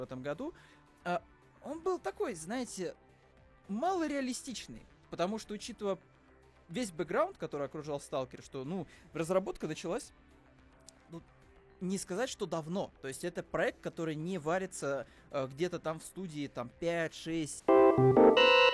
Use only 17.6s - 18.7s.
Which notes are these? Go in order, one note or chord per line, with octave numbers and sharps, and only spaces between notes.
E4 G4 C5
C3 G4
A#3 C4 D#4 G4 A4
B4 C5 A#5 E6 F#6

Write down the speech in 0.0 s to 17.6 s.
этом году. А, он был такой, знаете, малореалистичный, потому что, учитывая весь бэкграунд, который окружал Сталкер, что, ну, разработка началась, ну, не сказать, что давно. То есть это проект, который не варится э, где-то там в студии там 5, 6,